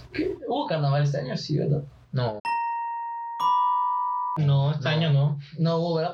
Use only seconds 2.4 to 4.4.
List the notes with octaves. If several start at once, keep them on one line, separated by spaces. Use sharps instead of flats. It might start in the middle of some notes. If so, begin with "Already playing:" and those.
A#5 A#6
B5 D6